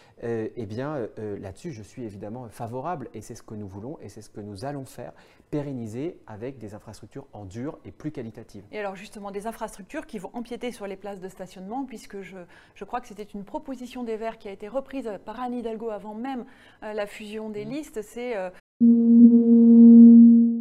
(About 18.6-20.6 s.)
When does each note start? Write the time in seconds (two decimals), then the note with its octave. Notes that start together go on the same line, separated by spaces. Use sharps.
18.81 A#3
19.24 A#3